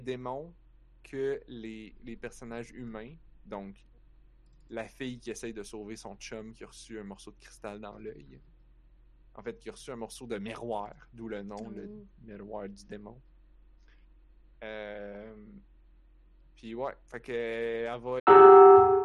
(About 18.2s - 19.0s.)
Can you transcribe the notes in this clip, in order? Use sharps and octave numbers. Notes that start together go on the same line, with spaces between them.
G4 G#4 F#5 A#5 E6